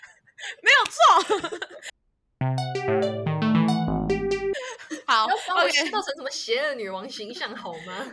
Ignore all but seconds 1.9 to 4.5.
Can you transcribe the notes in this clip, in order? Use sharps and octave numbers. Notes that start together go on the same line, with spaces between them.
C3
F#5
G4
A2
D5
D#3
A3
E3
F#5
G#1
G4
G4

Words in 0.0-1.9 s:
没有错。